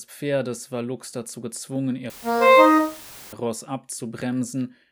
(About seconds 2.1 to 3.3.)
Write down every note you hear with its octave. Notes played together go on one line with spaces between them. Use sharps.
A#3
C5
D#4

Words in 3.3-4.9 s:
Ross abzubremsen,